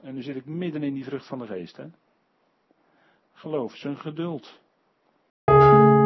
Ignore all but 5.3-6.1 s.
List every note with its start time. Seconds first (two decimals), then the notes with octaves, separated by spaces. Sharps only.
5.48 C#3 G#4
5.73 A3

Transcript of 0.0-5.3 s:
En nu zit ik midden in die vrucht van de geest. Hè? Geloof, zijn geduld.